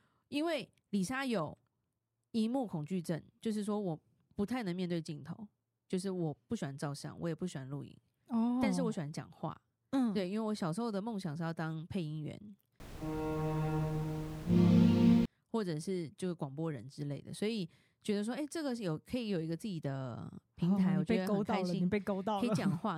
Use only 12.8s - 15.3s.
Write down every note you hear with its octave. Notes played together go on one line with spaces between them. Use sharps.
D#3
G#2 F3 A#3